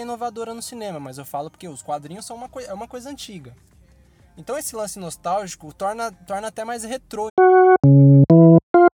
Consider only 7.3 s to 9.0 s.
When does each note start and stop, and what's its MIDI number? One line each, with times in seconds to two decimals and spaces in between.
7.38 7.76 66
7.84 8.24 49
8.30 8.58 52
8.74 8.87 65